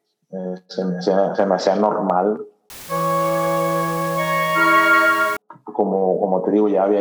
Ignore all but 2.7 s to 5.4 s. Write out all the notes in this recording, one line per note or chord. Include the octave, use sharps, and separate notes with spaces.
E3 C#5
D#5 A#5 C#6
G#3 E4 F6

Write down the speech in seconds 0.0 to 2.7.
eh, se, me, se, me, hacía normal,